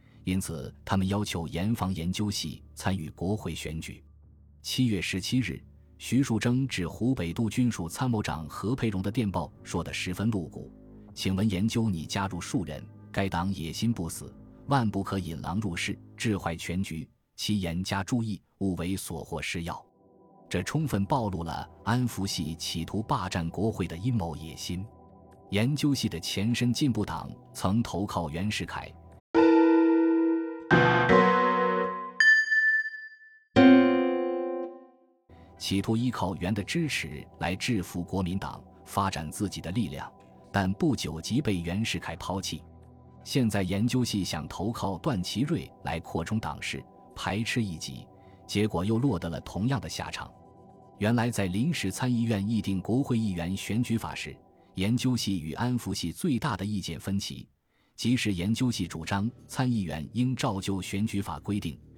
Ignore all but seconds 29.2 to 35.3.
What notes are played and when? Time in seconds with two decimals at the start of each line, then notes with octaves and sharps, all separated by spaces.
29.35 E4 A#4 B4 A5
30.71 D2 B2 F3 G6
31.09 F#3 A#3 B3 C6 B6
32.20 A6
33.56 B3 C4 F4 C#5